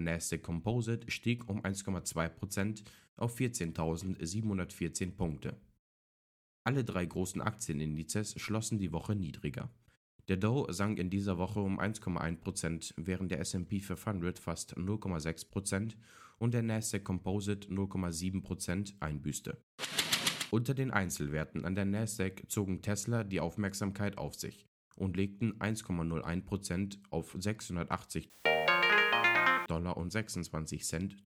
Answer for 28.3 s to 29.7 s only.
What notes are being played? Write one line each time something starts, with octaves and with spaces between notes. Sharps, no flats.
D#2 A#4
F3 C#5
A#4
G#3 G#4
A#4
A#2 D#5
F4
F3 D#4
C4